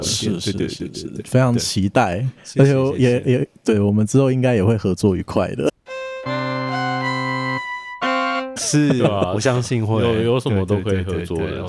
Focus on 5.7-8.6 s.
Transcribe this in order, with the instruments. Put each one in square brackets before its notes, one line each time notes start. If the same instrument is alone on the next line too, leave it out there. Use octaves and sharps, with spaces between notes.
[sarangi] C5
[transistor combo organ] C3 C6 [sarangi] D4
[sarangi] F#5
B5
[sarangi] C4 [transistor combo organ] C5 F5 C#6